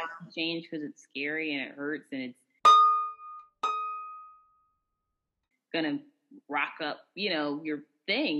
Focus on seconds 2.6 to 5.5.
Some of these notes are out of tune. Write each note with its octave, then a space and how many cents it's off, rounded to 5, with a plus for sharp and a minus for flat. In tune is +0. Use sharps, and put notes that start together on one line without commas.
D#6 -20
D#6 +10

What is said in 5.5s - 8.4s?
gonna rock up, you know, your thing.